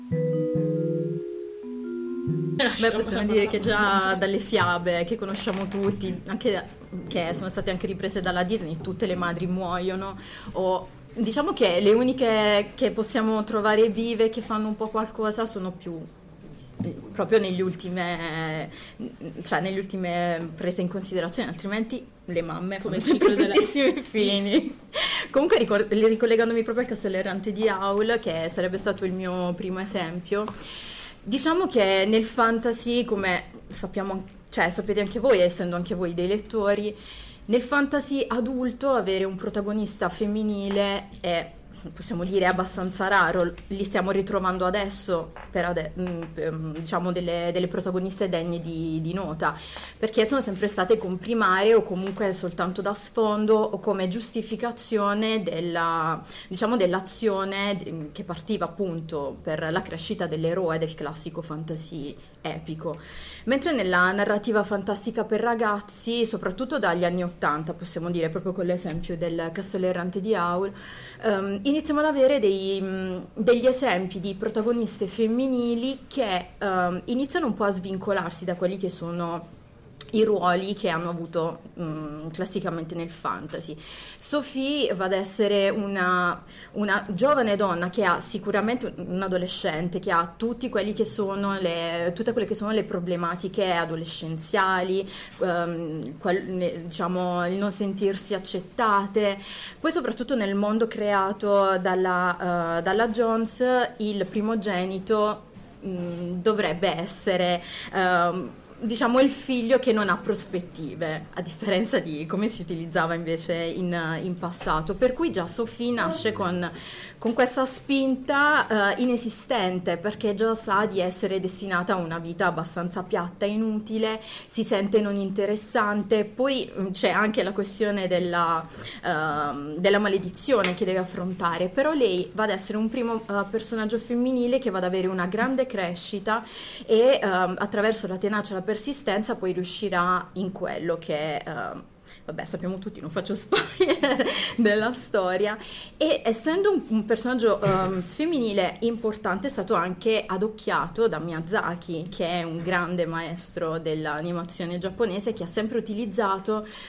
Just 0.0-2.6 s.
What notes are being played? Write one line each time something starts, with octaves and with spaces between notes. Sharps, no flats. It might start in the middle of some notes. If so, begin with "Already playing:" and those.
Already playing: B3
D#3 F3 B4
D#4
D#3 F3 G#4
F4
G#4
G#4
G#4
B3
F4
C4
D#3 F3 F#4